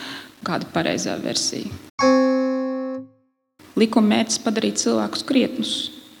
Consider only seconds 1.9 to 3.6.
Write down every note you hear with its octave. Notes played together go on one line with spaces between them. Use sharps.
C4 G#5 C#6